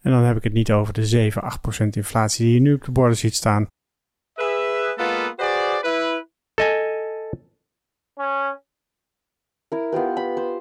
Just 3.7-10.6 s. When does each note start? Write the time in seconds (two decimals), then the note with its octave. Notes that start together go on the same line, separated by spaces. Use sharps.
4.38 G#4 B4 E5
4.98 G#3 A#3 B3 F4 A4 B4
5.39 F#4 G#4 B4 C5 D5
5.84 E4 B4
6.58 A4 D#5 G#5
8.19 C#4
9.72 E4 A#4
9.92 B3 F4 G4 B4
10.17 B5
10.37 C5